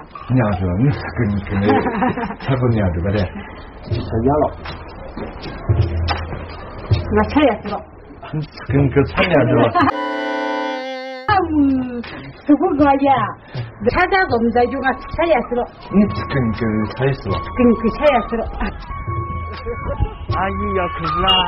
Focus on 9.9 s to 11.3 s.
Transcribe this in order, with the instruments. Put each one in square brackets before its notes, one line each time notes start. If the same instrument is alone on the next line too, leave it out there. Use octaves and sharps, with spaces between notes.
[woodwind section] A2 D4 B5 [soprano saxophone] C4